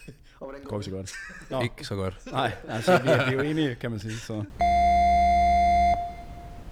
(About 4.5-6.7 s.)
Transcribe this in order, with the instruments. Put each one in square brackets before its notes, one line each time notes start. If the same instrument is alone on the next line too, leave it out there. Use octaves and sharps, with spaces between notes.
[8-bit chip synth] C2 F5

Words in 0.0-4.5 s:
Og hvordan Går går ikke det? så godt. Nå, Ikke så godt. nej, altså vi er, vi er jo enige, kan man sige. Så.